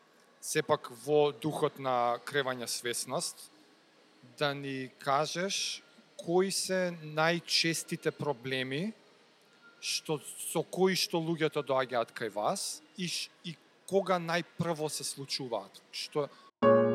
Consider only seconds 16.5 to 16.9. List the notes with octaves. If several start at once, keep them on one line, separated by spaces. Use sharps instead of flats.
A#2 G#3 C#5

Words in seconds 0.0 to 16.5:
сепак во духот на кревање свесност, да ни кажеш кои се најчестите проблеми што со кои што луѓето доаѓаат кај вас и, и кога најпрво се случуваат. Што